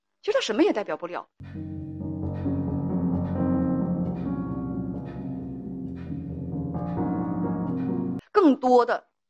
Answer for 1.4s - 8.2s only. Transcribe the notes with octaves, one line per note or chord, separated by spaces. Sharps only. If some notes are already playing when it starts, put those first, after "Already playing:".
Already playing: F#1
F#2 D#3
F#1
F#2 D#3
F#1
F2 C#3 F#3
F#1
F2 C#3 F#3
F#1
F2 D#3 F#3 C4
F#1
F2 D#3 F#3 C4
C2
A#2 F#3 C#4
C2
A#2 F#3 C#4
C#2
C3 F#3
C#2
C3 F#3
F1
D#2 C#3
F1
D#2 C#3
A#1
G#2 F#3 A#3 C#4
A#1
G#2 F#3 A#3 C#4
C3
F#3 A#3 F4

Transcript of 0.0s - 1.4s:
其实它什么也代表不了。